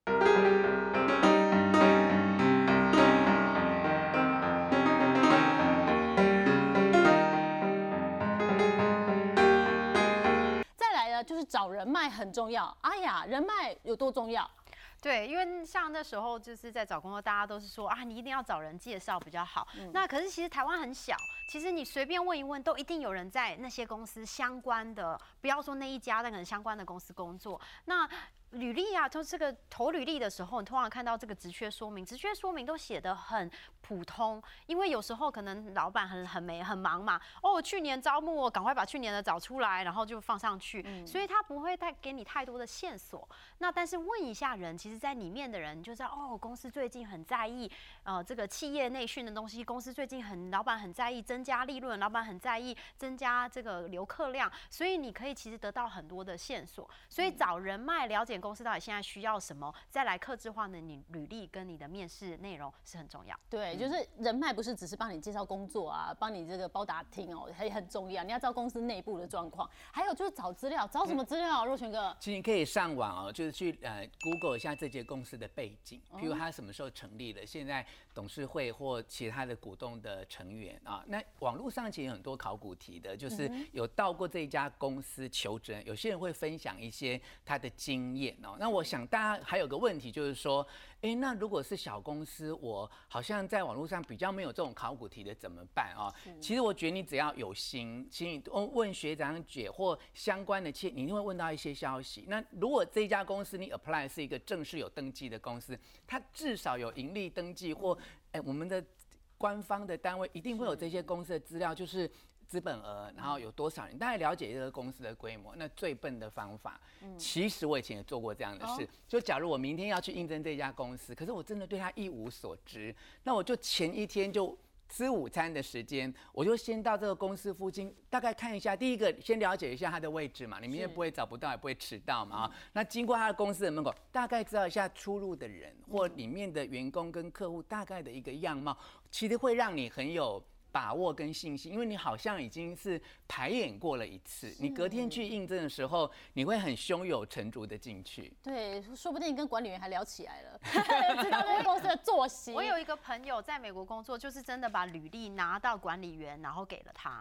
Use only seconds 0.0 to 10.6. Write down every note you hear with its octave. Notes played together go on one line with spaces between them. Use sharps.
C2 A#4
G4
G#4
G3
G4
C2
C2 C4
C#4
G3 D#4
G2
D#4
G3 C#4
G2
C3
C2
D#4
C3 C#4
C2
F2
D#3
D#3 C4
F2
C3 C#4
D#4
C3 C#4
C4
D#4
D#3 C#4
F2
D#2
G3
C#3
G3
F4
D#3 D#4
D#3
G3
F2
G#2
G#4
G3
G#4
G#2 G#4
G3
D#2 G4
D#2
G#3 G#4
D#2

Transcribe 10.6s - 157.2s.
再来呢，就是找人脉很重要。哎呀，人脉有多重要？对，因为像那时候就是在找工作，大家都是说啊，你一定要找人介绍比较好。那可是其实台湾很小，其实你随便问一问，都一定有人在那些公司相关的，不要说那一家，但可能相关的公司工作。那履历啊，就这个投履历的时候，你通常看到这个职缺说明，职缺说明都写的很普通，因为有时候可能老板很很没很忙嘛，哦，去年招募，我赶快把去年的找出来，然后就放上去，所以他不会太给你太多的线索。那但是问一下人，其实在里面的人就知道，哦，公司最近很在意，呃，这个企业内训的东西，公司最近很老板很在意增加利润，老板很在意增加这个留客量，所以你可以其实得到很多的线索。所以找人脉，了解公司到底现在需要什么，再来克制化的你履历跟你的面试内容是很重要。对，就是人脉不是只是帮你介绍工作啊，帮你这个包打听哦，还很重要。你要知道公司内部的状况，还有就是找资料，找什么资料？啊若泉哥，其实你可以上网哦，就是去呃 Google 一下这间公司的背景，哦譬如它什么时候成立的，现在董事会或其他的股东的成员啊。那网络上其实有很多考古题的，就是嗯有到过这一家公司求职，有些人会分享一些他的经验哦。那我想大家还有个问题就是说，哎，那如果是小公司，我好像在网络上比较没有这种考古题的怎么办啊？其实我觉得你只要有心，其实你问问学长姐或相关的企业，你一定会问到一些消息。那如果这一家公司你 apply 是一个正式有登记的公司，它至少有盈利登记或 哎我们的官方的单位一定会有这些公司的资料，就是。资本额，然后有多少人，大概了解这个公司的规模。那最笨的方法，其实我以前也做过这样的事。就假如我明天要去应征这家公司，可是我真的对他一无所知，那我就前一天就吃午餐的时间，我就先到这个公司附近，大概看一下。第一个，先了解一下它的位置嘛，你们也不会找不到，也不会迟到嘛啊。那经过他的公司的门口，大概知道一下出入的人或里面的员工跟客户大概的一个样貌，其实会让你很有。把握跟信心，因为你好像已经是排演过了一次，你隔天去应征的时候，你会很胸有成竹的进去。对，说不定跟管理员还聊起来了，知道这个公司的作息。我有一个朋友在美国工作，就是真的把履历拿到管理员，然后给了他。